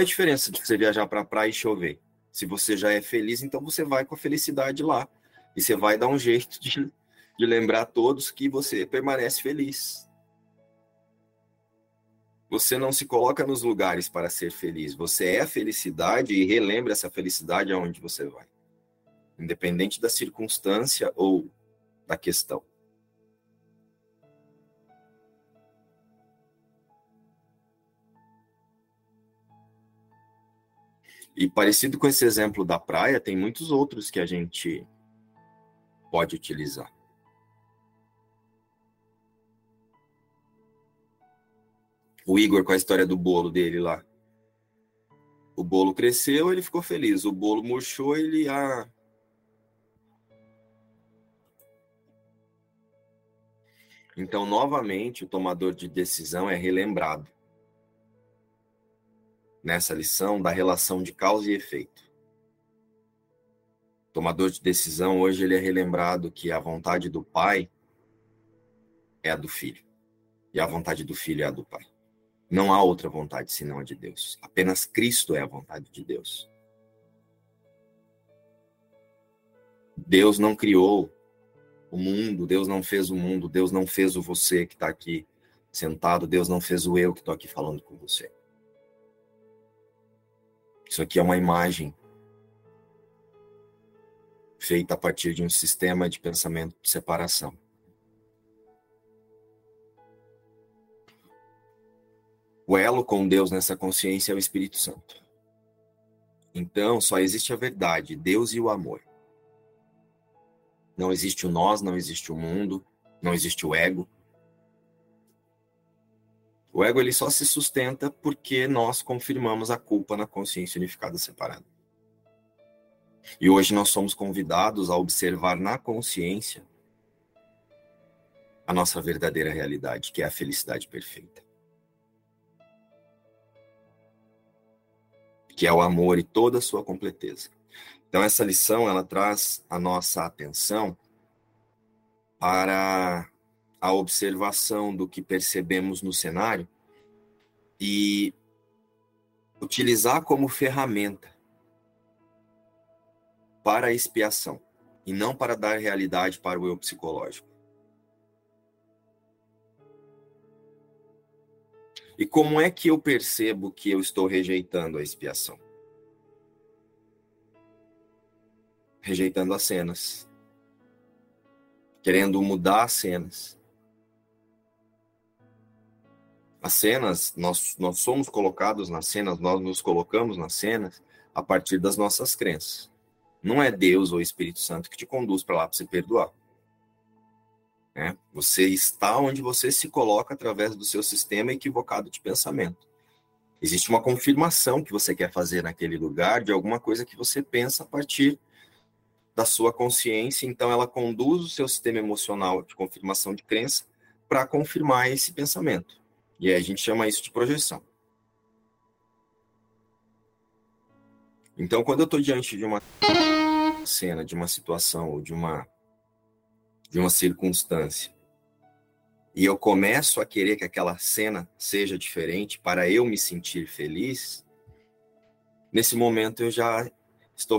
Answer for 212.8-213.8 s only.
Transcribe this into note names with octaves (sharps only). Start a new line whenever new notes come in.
G#4
D#4
F4
D#4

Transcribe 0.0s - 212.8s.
a diferença de você viajar para a praia e chover? Se você já é feliz, então você vai com a felicidade lá. E você vai dar um jeito de, de lembrar a todos que você permanece feliz. Você não se coloca nos lugares para ser feliz. Você é a felicidade e relembra essa felicidade aonde você vai. Independente da circunstância ou da questão. E parecido com esse exemplo da praia, tem muitos outros que a gente pode utilizar. O Igor com a história do bolo dele lá. O bolo cresceu, ele ficou feliz. O bolo murchou, ele ah, Então, novamente, o tomador de decisão é relembrado nessa lição da relação de causa e efeito. O tomador de decisão hoje ele é relembrado que a vontade do pai é a do filho e a vontade do filho é a do pai. Não há outra vontade senão a de Deus. Apenas Cristo é a vontade de Deus. Deus não criou o mundo, Deus não fez o mundo, Deus não fez o você que está aqui sentado, Deus não fez o eu que estou aqui falando com você. Isso aqui é uma imagem feita a partir de um sistema de pensamento de separação. O elo com Deus nessa consciência é o Espírito Santo. Então, só existe a verdade, Deus e o amor. Não existe o nós, não existe o mundo, não existe o ego. O ego ele só se sustenta porque nós confirmamos a culpa na consciência unificada separada. E hoje nós somos convidados a observar na consciência a nossa verdadeira realidade, que é a felicidade perfeita. Que é o amor e toda a sua completeza. Então essa lição ela traz a nossa atenção para a observação do que percebemos no cenário e utilizar como ferramenta para a expiação e não para dar realidade para o eu psicológico. E como é que eu percebo que eu estou rejeitando a expiação? Rejeitando as cenas, querendo mudar as cenas. As cenas, nós, nós somos colocados nas cenas, nós nos colocamos nas cenas a partir das nossas crenças. Não é Deus ou Espírito Santo que te conduz para lá para se perdoar. É, você está onde você se coloca através do seu sistema equivocado de pensamento. Existe uma confirmação que você quer fazer naquele lugar de alguma coisa que você pensa a partir da sua consciência, então ela conduz o seu sistema emocional de confirmação de crença para confirmar esse pensamento. E a gente chama isso de projeção. Então, quando eu estou diante de uma